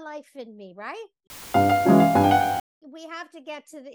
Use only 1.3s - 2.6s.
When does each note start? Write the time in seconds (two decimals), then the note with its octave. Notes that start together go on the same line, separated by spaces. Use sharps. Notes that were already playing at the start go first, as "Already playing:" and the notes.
1.54 G2 F5
1.69 F5
1.85 E3 G#3 C#4 F#4
2.00 F5
2.15 G2 G#5
2.24 G5
2.31 F#5
2.40 G5